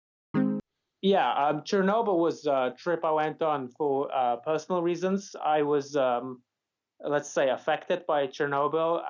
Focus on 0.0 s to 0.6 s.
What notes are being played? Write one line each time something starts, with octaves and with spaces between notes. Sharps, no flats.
D#3 G#3 C4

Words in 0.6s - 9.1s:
Yeah, um, Chernobyl was a trip I went on for uh, personal reasons. I was, um, let's say, affected by Chernobyl.